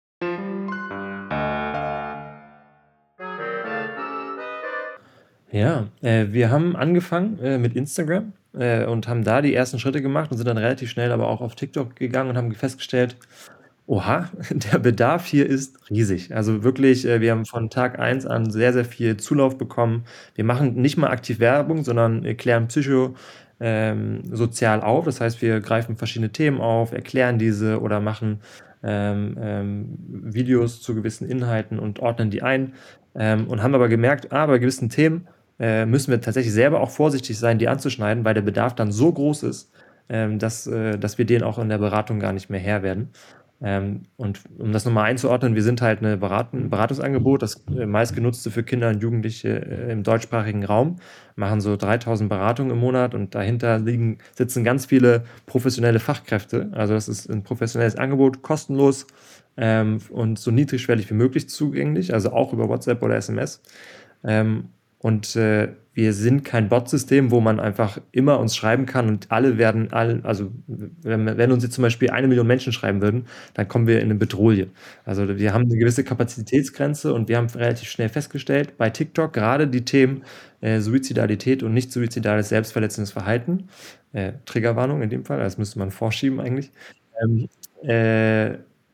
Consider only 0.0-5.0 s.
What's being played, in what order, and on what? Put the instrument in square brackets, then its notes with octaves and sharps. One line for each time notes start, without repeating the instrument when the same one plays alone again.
[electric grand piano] F3 F4 E7
G3
C6 F#6
G2
D2 D#5
D2 D#5 F5
[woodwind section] F#3 G#4
A#2 D#3 F#3 G3 C4
A2 C#3 A3 D5 F5 A5
F2 C#4 G4 A#5 E6
B4 D#5
D#4 B4 C5 D5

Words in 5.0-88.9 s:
Ja, äh, wir haben angefangen äh, mit Instagram äh, und haben da die ersten Schritte gemacht und sind dann relativ schnell aber auch auf TikTok gegangen und haben festgestellt, oha, der Bedarf hier ist riesig. Also wirklich, äh, wir haben von Tag 1 an sehr, sehr viel Zulauf bekommen. Wir machen nicht mal aktiv Werbung, sondern klären Psycho, ähm, sozial auf. Das heißt, wir greifen verschiedene Themen auf, erklären diese oder machen ähm, ähm, Videos zu gewissen Inhalten und ordnen die ein ähm, und haben aber gemerkt, ah, bei gewissen Themen äh, müssen wir tatsächlich selber auch vorsichtig sein, die anzuschneiden, weil der Bedarf dann so groß ist, ähm, dass, äh, dass wir den auch in der Beratung gar nicht mehr Herr werden. Ähm, und um das nochmal einzuordnen, wir sind halt ein Beraten, Beratungsangebot, das äh, meistgenutzte für Kinder und Jugendliche äh, im deutschsprachigen Raum, machen so 3000 Beratungen im Monat und dahinter liegen, sitzen ganz viele professionelle Fachkräfte. Also das ist ein professionelles Angebot, kostenlos ähm, und so niedrigschwellig wie möglich zugänglich, also auch über WhatsApp oder SMS. Ähm, und äh, wir sind kein Bot-System, wo man einfach immer uns schreiben kann und alle werden, all, also wenn, wenn, uns jetzt zum Beispiel eine Million Menschen schreiben würden, dann kommen wir in eine Bedrohung. Also wir haben eine gewisse Kapazitätsgrenze und wir haben relativ schnell festgestellt, bei TikTok gerade die Themen äh, Suizidalität und nicht suizidales selbstverletzendes Verhalten, äh, Triggerwarnung in dem Fall, das müsste man vorschieben eigentlich, ähm, äh,